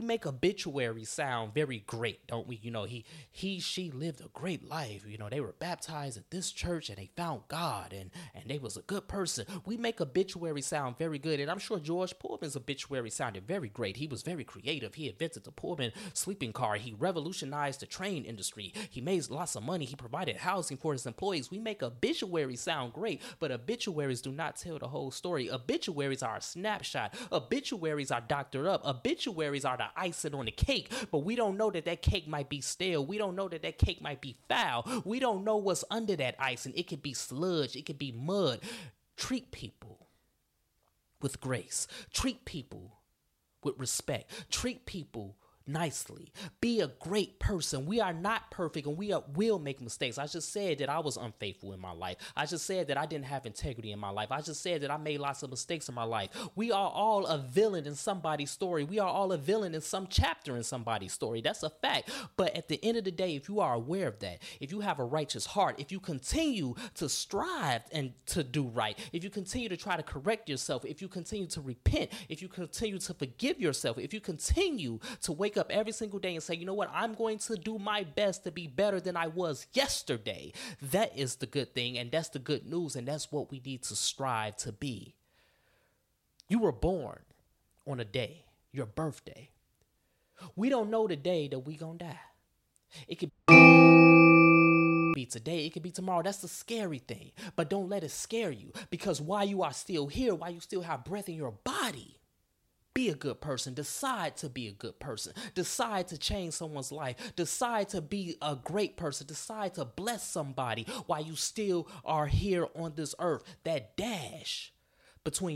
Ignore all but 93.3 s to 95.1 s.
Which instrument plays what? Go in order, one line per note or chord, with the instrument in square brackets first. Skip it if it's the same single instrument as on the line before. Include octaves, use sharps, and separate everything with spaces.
[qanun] E3 C4 [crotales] D6 D7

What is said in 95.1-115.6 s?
be today, it could be tomorrow. That's the scary thing. But don't let it scare you because while you are still here, while you still have breath in your body, be a good person. Decide to be a good person. Decide to change someone's life. Decide to be a great person. Decide to bless somebody while you still are here on this earth. That dash between